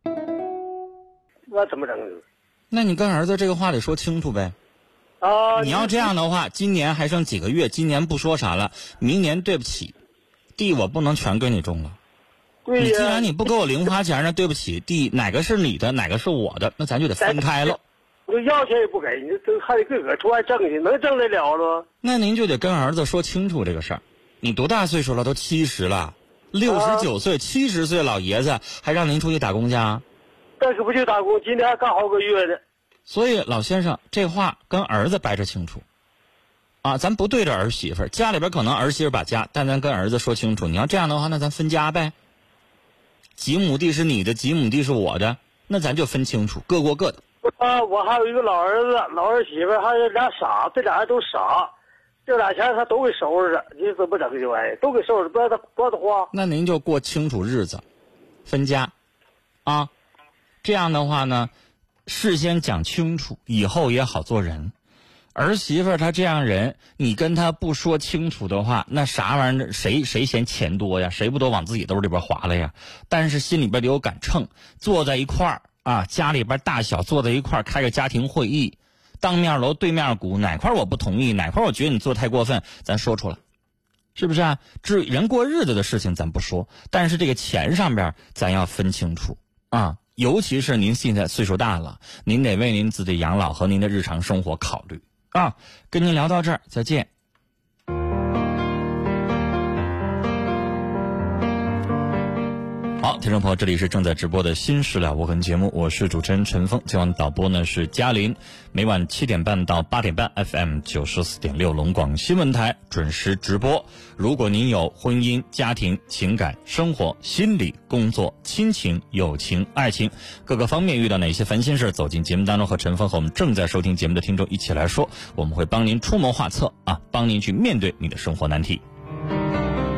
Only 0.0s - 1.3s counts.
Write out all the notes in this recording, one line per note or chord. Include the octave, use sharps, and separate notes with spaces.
E4
D#4
E4
F#4